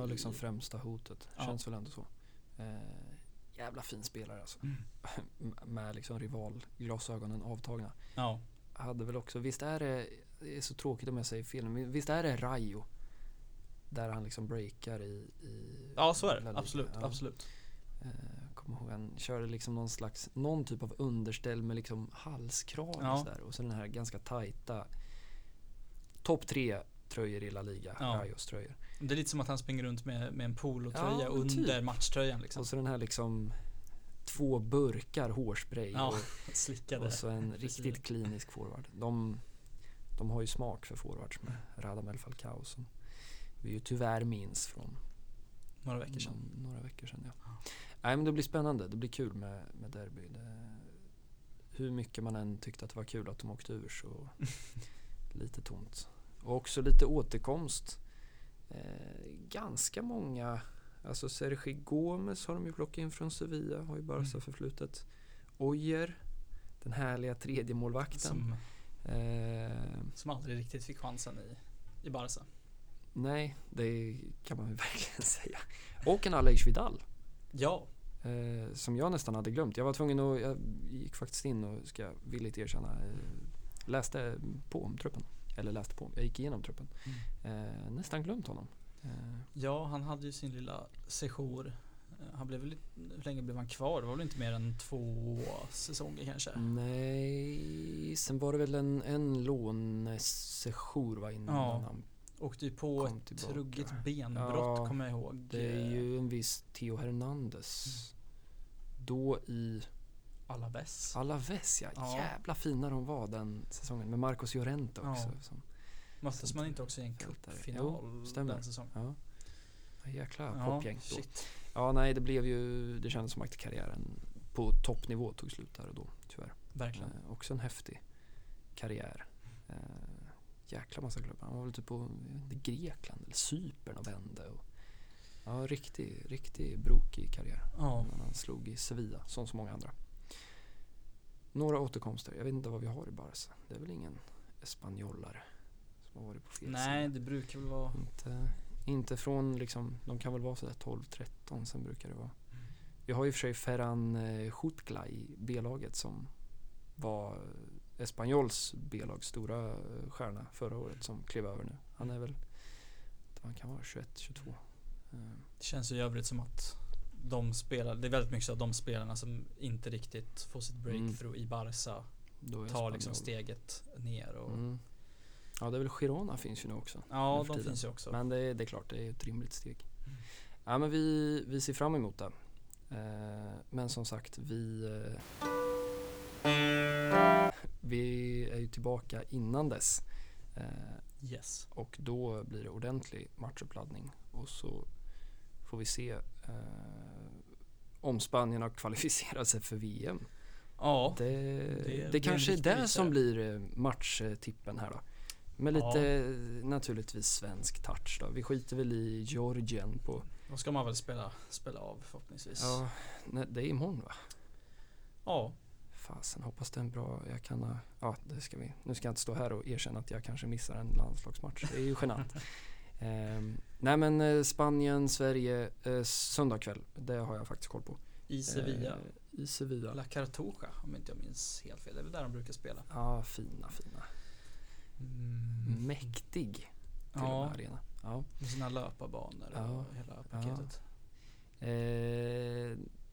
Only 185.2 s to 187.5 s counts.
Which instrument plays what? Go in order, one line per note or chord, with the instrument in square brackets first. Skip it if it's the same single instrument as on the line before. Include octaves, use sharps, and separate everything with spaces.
[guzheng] D4 B4
[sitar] D3
[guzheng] F3 E4 [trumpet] G3